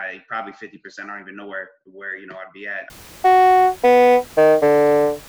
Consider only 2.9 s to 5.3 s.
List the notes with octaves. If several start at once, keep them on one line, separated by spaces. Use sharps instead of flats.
F#4
B3
D#3
D3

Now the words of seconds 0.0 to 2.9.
I probably fifty percent. I don't even know where where you know I'd be at.